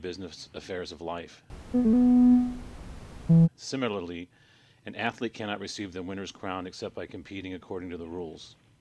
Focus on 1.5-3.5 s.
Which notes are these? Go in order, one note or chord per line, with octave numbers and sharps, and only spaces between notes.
B3
A3
B3
E3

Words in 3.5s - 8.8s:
Similarly, an athlete cannot receive the winner's crown except by competing according to the rules.